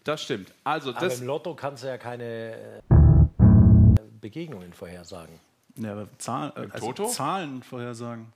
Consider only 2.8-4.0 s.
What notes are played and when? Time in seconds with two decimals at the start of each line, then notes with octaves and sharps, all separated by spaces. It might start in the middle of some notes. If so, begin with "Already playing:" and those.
2.91 D#1 A1 D2 A2
3.40 D#1 B1 F#2 A2